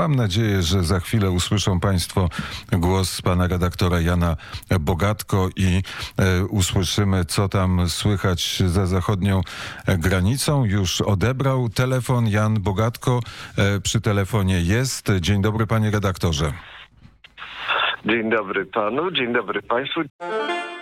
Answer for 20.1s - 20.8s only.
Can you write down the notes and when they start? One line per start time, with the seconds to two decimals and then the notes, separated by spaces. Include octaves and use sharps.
20.20 F3
20.29 A3
20.39 D4
20.48 F4